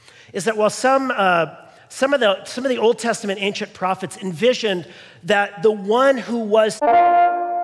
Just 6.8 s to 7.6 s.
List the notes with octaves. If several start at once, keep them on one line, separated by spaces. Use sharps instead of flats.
D4
A#3
F4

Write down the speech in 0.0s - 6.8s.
is that while some, uh, some, of the, some of the Old Testament ancient prophets envisioned that the one who was